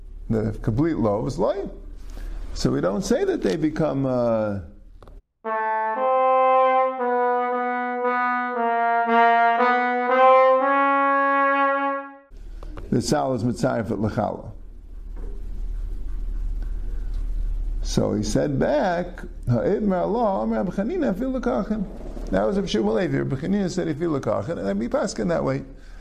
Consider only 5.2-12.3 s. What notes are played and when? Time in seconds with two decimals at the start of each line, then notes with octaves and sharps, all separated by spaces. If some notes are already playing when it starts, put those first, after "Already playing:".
5.45 A3
5.97 C4
6.99 B3
7.52 B3
8.04 B3
8.55 A#3
9.07 A#3
9.58 B3
10.09 C4
10.62 C#4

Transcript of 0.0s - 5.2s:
the complete loaves, loy. So we don't say that they become. Uh,